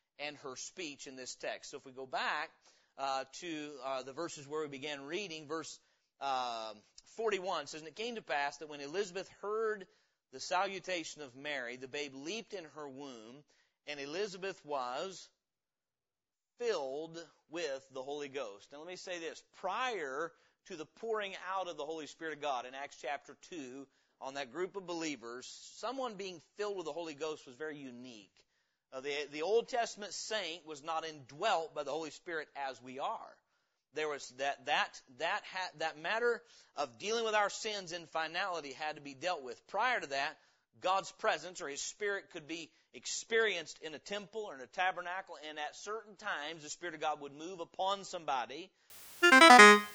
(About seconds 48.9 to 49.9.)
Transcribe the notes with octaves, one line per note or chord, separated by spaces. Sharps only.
F4
C4
E4
B3
G#3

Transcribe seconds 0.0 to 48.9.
and her speech in this text. So, if we go back uh, to uh, the verses where we began reading, verse uh, 41 says, And it came to pass that when Elizabeth heard the salutation of Mary, the babe leaped in her womb, and Elizabeth was filled with the Holy Ghost. Now let me say this. Prior to the pouring out of the Holy Spirit of God in Acts chapter 2 on that group of believers, someone being filled with the Holy Ghost was very unique. Uh, the, the Old Testament saint was not indwelt by the Holy Spirit as we are. There was that, that, that, ha, that matter of dealing with our sins in finality had to be dealt with. Prior to that, God's presence or His Spirit could be experienced in a temple or in a tabernacle, and at certain times the Spirit of God would move upon somebody